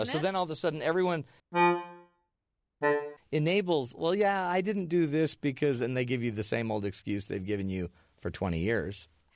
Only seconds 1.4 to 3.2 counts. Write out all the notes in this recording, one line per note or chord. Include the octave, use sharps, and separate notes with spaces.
F3
D3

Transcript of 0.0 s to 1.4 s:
isn't So it? then all of a sudden everyone